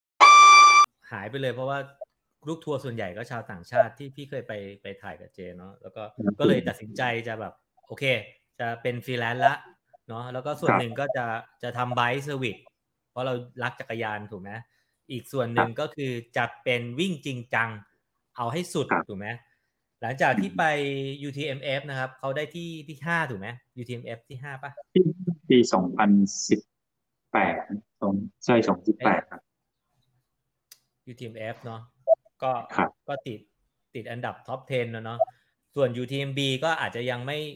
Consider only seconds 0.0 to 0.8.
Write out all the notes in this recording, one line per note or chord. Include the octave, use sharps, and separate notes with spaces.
D6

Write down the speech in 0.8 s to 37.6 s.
หายไปเลย เพราะว่าลูกทัวร์ส่วนใหญ่ก็ชาวต่างชาติที่พี่เคยไปไปถ่ายกับเจเนาะแล้วก็ก็เลยตัดสินใจจะแบบโอเคจะเป็นฟรีแลนซ์ละเนาะแล้วก็ส่วนหนึ่งก็จะ จะทำ bike service เพราะเรารักจักรยานถูกไหมอีกส่วนหนึ่งก็คือจะเป็นวิ่งจริงจังเอาให้สุดถูกไหมหลังจากที่ไป UTMF นะครับเขาได้ที่ที่ห้าถูกไหม UTMF ที่ห้าปะ ปีสองพันสิบแปดส องใช่สองสิบแปดครับ UTMF เนาะ ก็ก็ติด ติดอันดับท็อป 10นะเนาะ ส่วน UTMB ก็อาจจะยังไม่